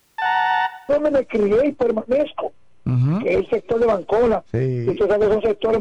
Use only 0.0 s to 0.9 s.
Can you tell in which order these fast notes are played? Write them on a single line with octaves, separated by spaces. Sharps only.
A5 F#5 A#5